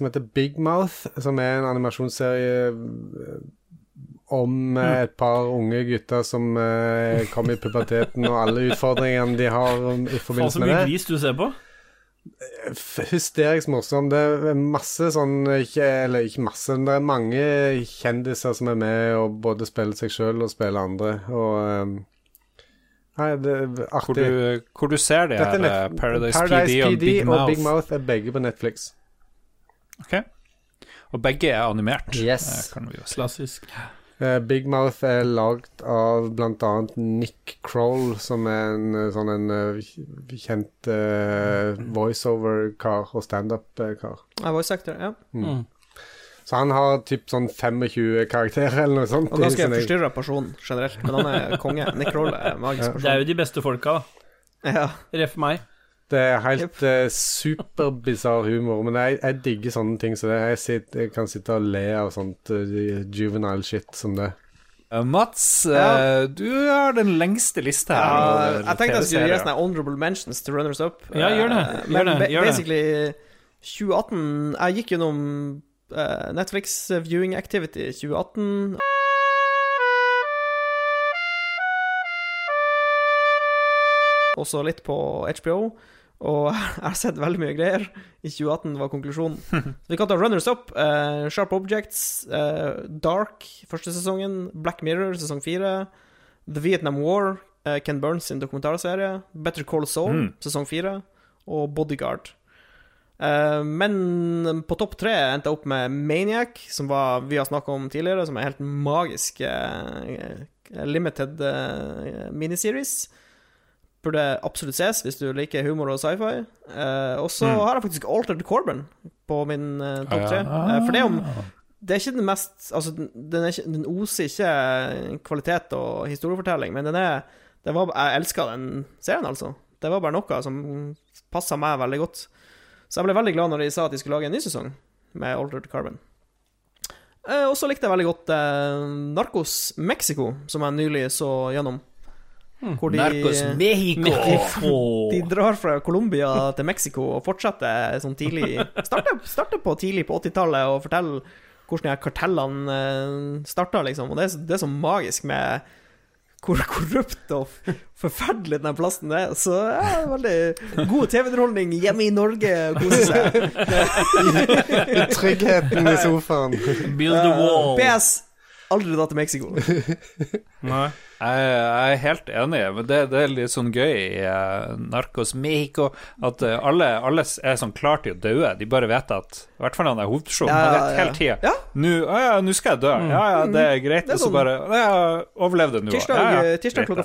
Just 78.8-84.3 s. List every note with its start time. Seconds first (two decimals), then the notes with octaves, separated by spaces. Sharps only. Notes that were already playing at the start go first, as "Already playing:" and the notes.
Already playing: C#5
79.79 B4
80.23 D5
81.13 F5
81.59 F#5
82.03 F5
82.49 D5
83.39 D5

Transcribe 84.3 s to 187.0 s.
også litt på HBO. Og jeg har sett veldig mye greier. I 2018 var konklusjonen. Så vi kan ta runners up. uh, Sharp Objects, uh, Dark første sesongen, Black Mirror sesong fire, The Vietnam War, uh, Ken Burns sin dokumentarserie, Better Call Saul Mm. sesong fire, og Bodyguard. Men på topp tre endte jeg opp med Maniac, som var, vi har snakka om tidligere, som er helt magisk limited miniseries. Burde absolutt ses hvis du liker humor og sci-fi. Eh, og så Mm. har jeg faktisk Altered Corbin på min eh, topp Ah, ja. Eh, for det er om det er ikke den mest Altså, den, ikke, den oser ikke kvalitet og historiefortelling, men den er det var, Jeg elska den serien, altså. Det var bare noe som passa meg veldig godt. Så jeg ble veldig glad når de sa at de skulle lage en ny sesong med Altered Carbon. Eh, og så likte jeg veldig godt eh, Narcos Mexico, som jeg nylig så gjennom. Hvor de, Narcos Mexico. de drar fra Colombia til Mexico og fortsetter sånn tidlig Starter, starter på tidlig på 80-tallet og forteller hvordan de her kartellene eh, starta, liksom. Og det er, det er så magisk med hvor korrupt og forferdelig den plassen er. Så ja, veldig god TV-underholdning hjemme i Norge. Kose seg. Tryggheten i sofaen. Build the wall. PS. Aldri dra til Mexico. Nei. Jeg, jeg er helt enig, men det, det er litt sånn gøy i eh, Narcos Mexico at eh, alle, alle er sånn klar til å dø. De bare vet at I hvert fall han er hovedpersonen. Ja, Han ja, vet hele tida Ja. Nå ja, nå skal jeg dø. Ja, ja, det er greit. Det er Og så sånn- bare ja, Overlevde nå. Tirsdag, tirsdag klokka